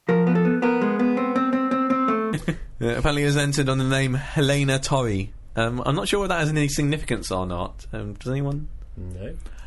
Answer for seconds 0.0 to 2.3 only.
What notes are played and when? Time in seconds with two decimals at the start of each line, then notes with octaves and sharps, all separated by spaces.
0.09 F3 A#4
0.27 B3
0.35 A4
0.45 B3
0.62 B3 A#4
0.81 G#3
0.99 B3
1.17 C4
1.36 C4
1.53 C4
1.71 C4
1.90 C4
2.08 A3